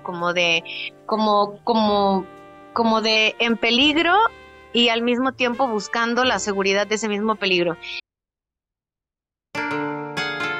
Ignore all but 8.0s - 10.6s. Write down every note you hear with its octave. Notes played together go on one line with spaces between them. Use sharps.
A#3 D4
D3
G#4 F5 F#5
F4 A4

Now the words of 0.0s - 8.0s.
Como de como como como de en peligro y al mismo tiempo buscando la seguridad de ese mismo peligro.